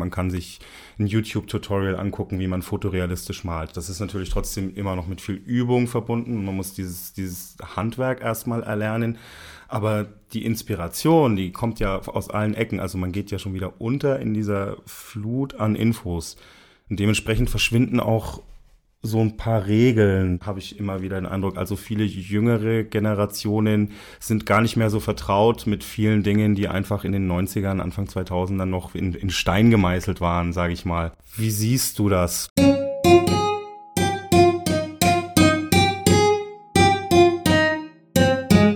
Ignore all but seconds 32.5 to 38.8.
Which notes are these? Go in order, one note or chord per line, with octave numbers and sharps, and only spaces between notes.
C#4
F4
G#4
G4
F4
D#4
F4
D#4
G4
G#4
G4
F4
D#4
C4
G#3